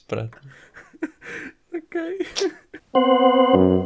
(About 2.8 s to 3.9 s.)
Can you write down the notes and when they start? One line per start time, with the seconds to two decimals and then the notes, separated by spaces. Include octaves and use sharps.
2.95 B3 C4 C5 F#5
3.54 F#2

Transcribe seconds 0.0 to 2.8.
prata. Ok.